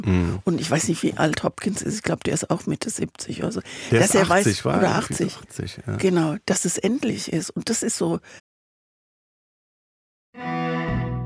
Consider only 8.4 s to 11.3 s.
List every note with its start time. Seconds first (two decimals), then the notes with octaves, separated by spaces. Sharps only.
10.36 E3 B3
10.88 B1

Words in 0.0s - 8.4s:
Mhm. Und ich weiß nicht, wie alt Hopkins ist. Ich glaube, der ist auch Mitte 70 oder so. Der dass ist er 80, weiß, war oder 80. 80 ja. Genau, dass es endlich ist. Und das ist so